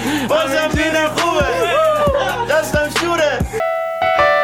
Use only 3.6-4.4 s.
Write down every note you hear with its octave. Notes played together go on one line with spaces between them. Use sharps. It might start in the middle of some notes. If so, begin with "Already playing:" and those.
Already playing: E5 F#5
E5 F#5
D5 E5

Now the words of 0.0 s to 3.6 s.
بازم بینه خوبه. دستم شوره.